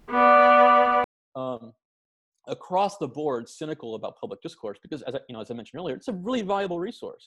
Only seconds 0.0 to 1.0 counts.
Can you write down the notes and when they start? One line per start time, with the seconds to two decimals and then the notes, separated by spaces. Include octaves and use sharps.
0.10 B3 D5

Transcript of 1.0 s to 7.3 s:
um, across the board cynical about public discourse because, as I, you know, as I mentioned earlier, it's a really valuable resource.